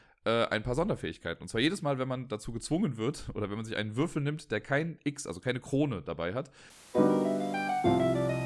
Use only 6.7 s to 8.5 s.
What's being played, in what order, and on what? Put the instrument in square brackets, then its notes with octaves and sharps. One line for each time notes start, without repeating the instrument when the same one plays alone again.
[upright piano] D3 G3 B3 D#4 F#4 [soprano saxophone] B4
[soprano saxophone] A#4
E5
F5
G5
F#5
[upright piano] C2 C3 F3 [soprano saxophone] F5
[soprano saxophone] E5
D5
D#5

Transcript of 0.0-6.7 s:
äh, ein paar Sonderfähigkeiten. Und zwar jedes Mal, wenn man dazu gezwungen wird, oder wenn man sich einen Würfel nimmt, der kein X, also keine Krone dabei hat,